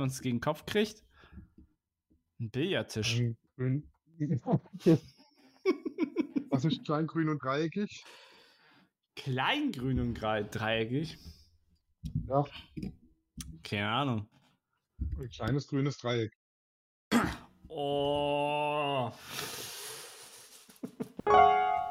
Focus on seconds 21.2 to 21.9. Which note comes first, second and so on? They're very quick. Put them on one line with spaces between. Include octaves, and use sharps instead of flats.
G#4 C#6 F#5 F5